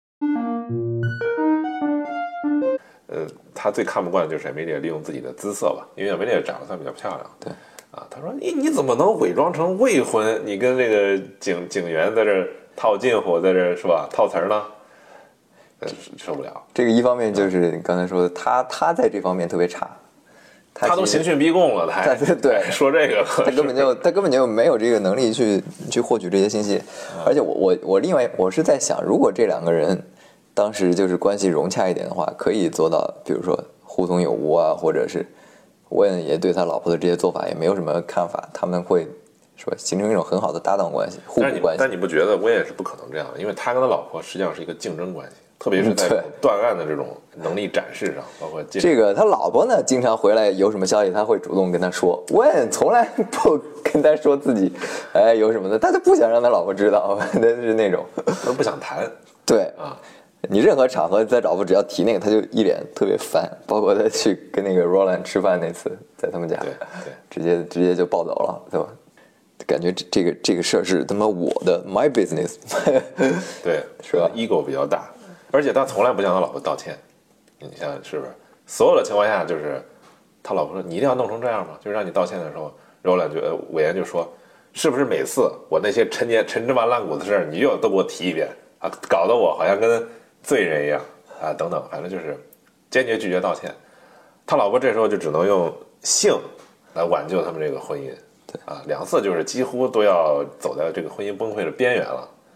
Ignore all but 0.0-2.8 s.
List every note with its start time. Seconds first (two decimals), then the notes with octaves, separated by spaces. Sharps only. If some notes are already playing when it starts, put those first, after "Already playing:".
0.21 D4
0.36 A#3
0.69 A#2
1.03 F#6
1.21 A#4
1.37 D#4
1.64 F#5
1.82 D4
2.05 F5
2.44 D4
2.62 C5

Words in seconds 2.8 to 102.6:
呃，他最看不惯的就是 Amelia 利用自己的姿色吧，因为 Amelia 长得算比较漂亮。对。啊，他说你你怎么能伪装成未婚？你跟这个警警员在这套近乎，在这是吧？套词儿呢？呃受不了。这个一方面就是你刚才说的，他他在这方面特别差，他他都刑讯逼供了，他还他对说这个，他根本就他根本就没有这个能力去去获取这些信息，而且我我我另外我是在想，如果这两个人当时就是关系融洽一点的话，可以做到，比如说互通有无啊，或者是问也对他老婆的这些做法也没有什么看法，他们会说形成一种很好的搭档关系、互但你补关系但。你不觉得我也是不可能这样的？因为他跟他老婆实际上是一个竞争关系，特别是在断案的这种能力展示上，包括这这个他老婆呢，经常回来有什么消息，他会主动跟他说。问从来不跟他说自己，哎有什么的，他就不想让他老婆知道， 那是那种。都不想谈对啊。你任何场合，再找不只要提那个，他就一脸特别烦。包括他去跟那个 Roland 吃饭那次，在他们家，对 对直接直接就暴走了，对吧？感觉这这个这个事儿是他妈我的 my business，对，是吧？ego 比较大，而且他从来不向他老婆道歉。你想想是不是？所有的情况下，就是他老婆说：“你一定要弄成这样吗？”就是让你道歉的时候，柔兰就呃韦恩就说：“是不是每次我那些陈年陈芝麻烂谷子的事儿，你就都给我提一遍啊？搞得我好像跟罪人一样啊？等等，反正就是坚决拒绝道歉。他老婆这时候就只能用性来挽救他们这个婚姻。对啊，两次就是几乎都要走在这个婚姻崩溃的边缘了。